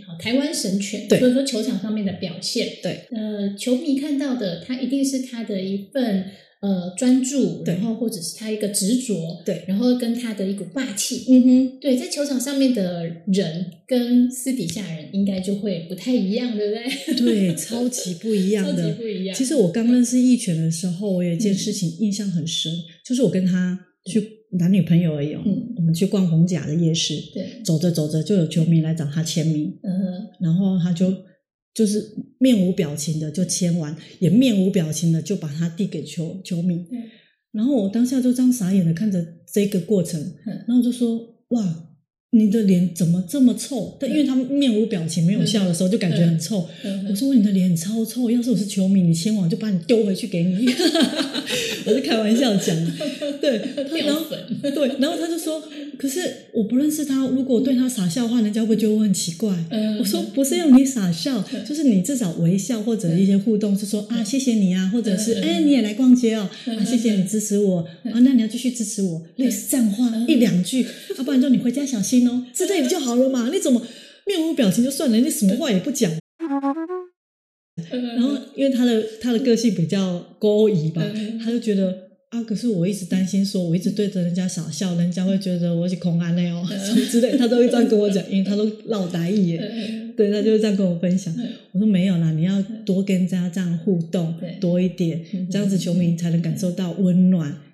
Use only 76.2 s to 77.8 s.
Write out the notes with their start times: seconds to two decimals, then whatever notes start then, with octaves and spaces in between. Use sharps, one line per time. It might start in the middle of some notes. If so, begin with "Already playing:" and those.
76.40 E4
76.48 C#4
76.62 C#4
76.75 E4
76.88 F#4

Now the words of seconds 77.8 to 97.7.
嗯、然后因为他的他的个性比较勾引吧，嗯、他就觉得。啊，可是我一直担心说，我一直对着人家傻笑，人家会觉得我是恐安的哦，什么之类，他都会这样跟我讲，因为他都唠台语耶，对，他就会这样跟我分享。我说没有啦，你要多跟人家这样互动多一点，这样子球迷才能感受到温暖、